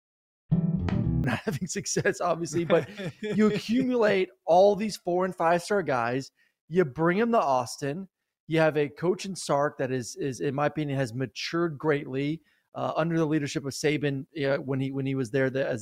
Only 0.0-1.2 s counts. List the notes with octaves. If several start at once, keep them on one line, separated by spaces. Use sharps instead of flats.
D3 E3 F#3 G3
F#1 F2
A#2 D#3 G3
C2 B2 E3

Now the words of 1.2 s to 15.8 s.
not having success, obviously. But you accumulate all these four and five star guys. You bring them to Austin. You have a coach in Sark that is, is in my opinion, has matured greatly uh, under the leadership of Saban uh, when he when he was there the, as